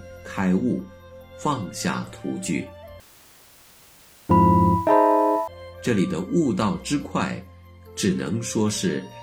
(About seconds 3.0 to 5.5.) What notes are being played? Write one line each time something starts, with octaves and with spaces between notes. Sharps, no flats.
F2 G#2 F3 E4 B5
D#4 G#4 C5 E5 A5 B5